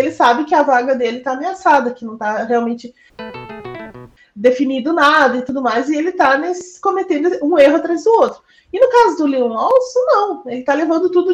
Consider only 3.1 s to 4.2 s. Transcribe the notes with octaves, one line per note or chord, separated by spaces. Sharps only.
A3 B4
B2 A4
A3 G#4
B2 F#4
A3 E4
B2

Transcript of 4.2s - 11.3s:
definido nada e tudo mais, e ele está cometendo um erro atrás do outro. E no caso do Leon Lawson, não, ele está levando tudo